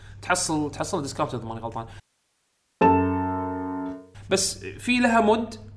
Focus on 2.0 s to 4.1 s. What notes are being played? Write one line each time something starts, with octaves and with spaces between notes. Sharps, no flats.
F#2 A4 A5 E7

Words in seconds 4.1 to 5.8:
بس في لها mod